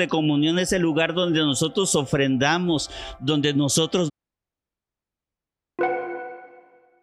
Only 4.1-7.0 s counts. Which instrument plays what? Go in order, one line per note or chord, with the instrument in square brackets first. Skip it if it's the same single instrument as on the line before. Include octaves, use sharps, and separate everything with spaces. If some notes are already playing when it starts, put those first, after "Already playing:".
[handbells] F4 B4 F#5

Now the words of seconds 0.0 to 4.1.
de comunión es el lugar donde nosotros ofrendamos, donde nosotros